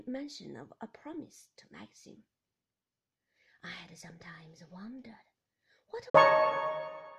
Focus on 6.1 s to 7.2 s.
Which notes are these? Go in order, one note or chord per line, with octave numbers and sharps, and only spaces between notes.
C#5 D#5 A5 A#5 C#6